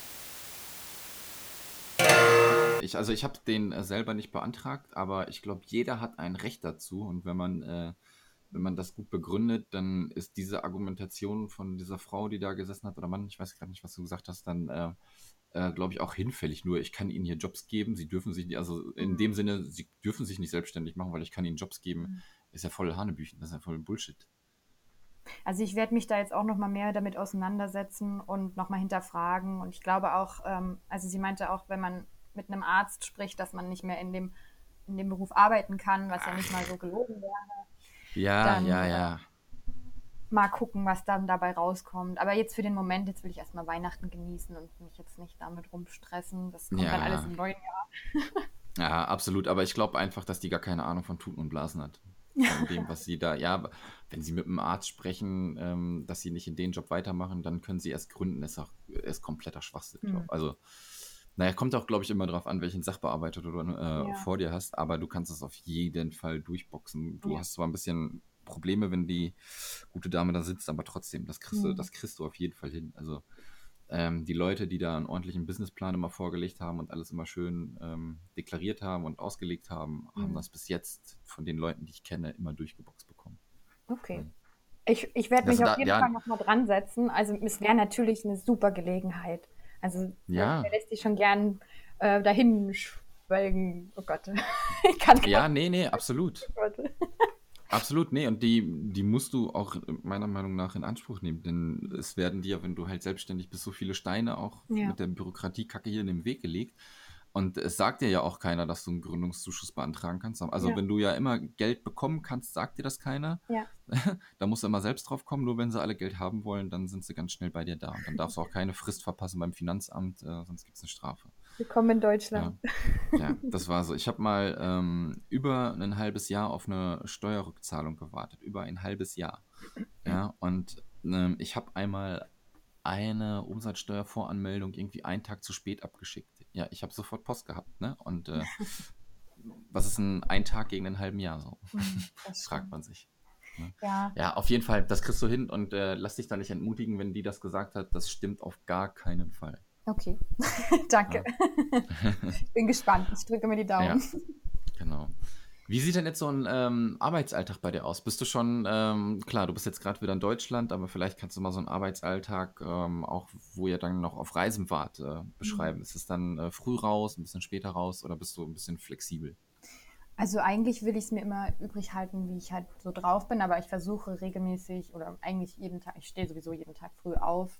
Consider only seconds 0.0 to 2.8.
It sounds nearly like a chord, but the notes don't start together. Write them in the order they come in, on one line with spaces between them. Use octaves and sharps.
F3 D#3 A#2